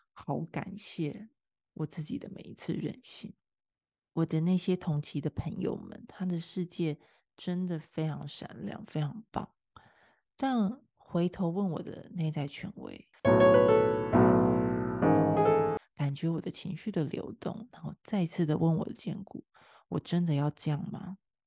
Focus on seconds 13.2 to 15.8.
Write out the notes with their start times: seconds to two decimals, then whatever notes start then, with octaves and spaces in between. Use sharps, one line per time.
13.25 B1 A2 F#3 C#5
13.40 C#5
13.54 B4
13.68 A4
14.13 B1 A2 F#3
15.01 A1 G#2 D#3
15.37 G#4
15.45 A4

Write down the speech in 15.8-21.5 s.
感觉我的情绪的流动，然后再次的问我的荐骨：我真的要这样吗？